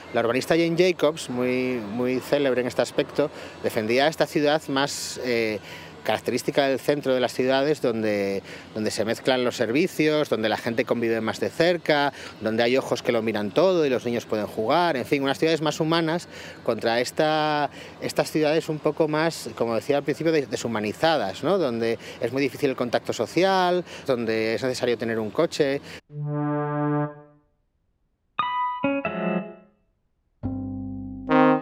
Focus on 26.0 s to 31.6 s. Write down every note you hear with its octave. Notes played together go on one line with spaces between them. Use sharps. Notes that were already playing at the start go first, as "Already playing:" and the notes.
D3
B5 D#6
C#4
F3 F#3 G#3 E5
G1 G2 C4
D#3 C4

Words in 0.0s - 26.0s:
La urbanista Jane Jacobs, muy, muy célebre en este aspecto, defendía esta ciudad más... eh, característica del centro de las ciudades donde, donde se mezclan los servicios, donde la gente convive más de cerca, donde hay ojos que lo miran todo y los niños pueden jugar, en fin, unas ciudades más humanas contra esta, estas ciudades un poco más, como decía al principio, de- deshumanizadas, ¿no? donde es muy difícil el contacto social, donde es necesario tener un coche.